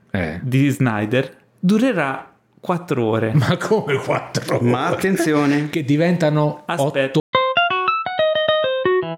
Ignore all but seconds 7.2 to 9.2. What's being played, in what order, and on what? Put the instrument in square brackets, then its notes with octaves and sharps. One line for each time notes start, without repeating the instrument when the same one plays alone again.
[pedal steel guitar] C5
F5
F#4
E6
F#5
D#5
D#5
D#5
C5
F#4
E3